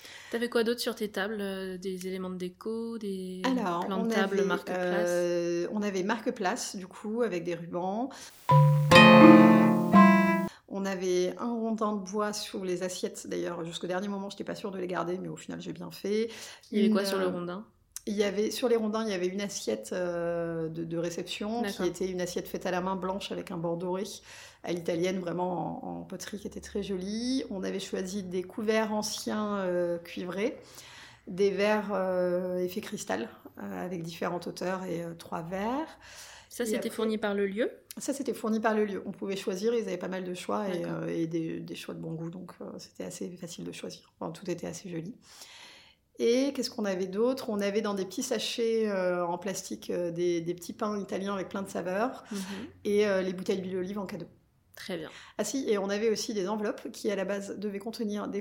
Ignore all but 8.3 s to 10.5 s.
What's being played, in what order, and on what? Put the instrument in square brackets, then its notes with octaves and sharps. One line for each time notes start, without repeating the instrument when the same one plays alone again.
[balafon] D3 B5
[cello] C#3 A3 [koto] F3 D#5
[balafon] D#4 E4
[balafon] G3 C6 [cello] E4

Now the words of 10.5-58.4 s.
On avait un rondin de bois sur les assiettes, d'ailleurs. Jusqu'au dernier moment, je n'étais pas sûre de les garder, mais au final, j'ai bien fait. Il y avait quoi sur le euh, rondin? Il y avait, sur les rondins, il y avait une assiette euh, de, de réception, qui était une assiette faite à la main blanche avec un bord doré à l'italienne, vraiment en, en poterie, qui était très jolie. On avait choisi des couverts anciens euh, cuivrés des verres euh, effet cristal euh, avec différentes hauteurs et trois verres. Ça, c'était après- fourni par le lieu? Ça, c'était fourni par le lieu. On pouvait choisir, ils avaient pas mal de choix et, des, des choix de bon goût, donc c'était assez facile de choisir. Enfin, tout était assez joli. Et qu'est-ce qu'on avait d'autre? On avait dans des petits sachets euh, en plastique euh, des, des petits pains italiens avec plein de saveurs Mhm. et euh, les bouteilles d'huile d'olive en cadeau. Très bien. Ah si, et on avait aussi des enveloppes qui à la base devaient contenir des